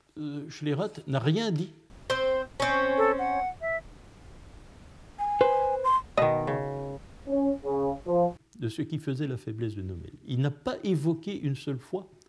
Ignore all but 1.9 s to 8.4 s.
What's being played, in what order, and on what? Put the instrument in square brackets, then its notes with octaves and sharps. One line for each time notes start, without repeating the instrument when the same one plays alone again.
[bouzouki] C4 C5
C4 C#4
[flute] A4
F#5
E5
[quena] G#5
[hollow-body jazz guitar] B4 C5
[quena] C6
[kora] B2 D#3 [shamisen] D#5
[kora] C#3
[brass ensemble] C#4
C#3
F3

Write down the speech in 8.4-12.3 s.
de ce qui faisait la faiblesse de Lommel. Il n'a pas évoqué une seule fois